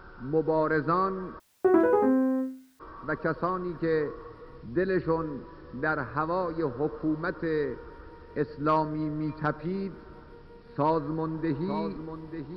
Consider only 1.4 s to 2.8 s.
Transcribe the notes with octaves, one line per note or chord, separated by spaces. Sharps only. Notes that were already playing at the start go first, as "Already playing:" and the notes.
F#4
E4
B4
G#4
C4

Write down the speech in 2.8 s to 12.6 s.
و کسانی که دلشون در هوای حکومت اسلامی میتپید سازماندهی